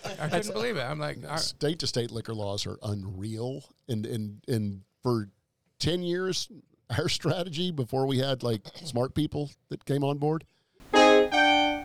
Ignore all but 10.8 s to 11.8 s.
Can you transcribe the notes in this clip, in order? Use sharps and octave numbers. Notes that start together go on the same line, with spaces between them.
C4 D#4 G#4
D4 F#5 G5